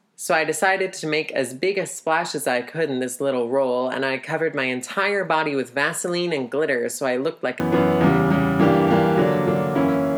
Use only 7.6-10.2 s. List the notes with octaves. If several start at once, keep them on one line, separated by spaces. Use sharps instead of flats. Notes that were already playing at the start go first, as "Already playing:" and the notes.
Already playing: F#2 E3 B3
F#2 E3 B3
E2 C#3 G3
E2 C#3 G3
G2 E3 A#3 D4 G4
G2 E3 A#3 D4 G4
D3 F#3 A#3 D4
D3 F#3 A#3 D4
F#2 E3 A#3 C#4 E4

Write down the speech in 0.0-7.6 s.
so I decided to make as big a splash as I could in this little role, and I covered my entire body with Vaseline and glitter so I looked like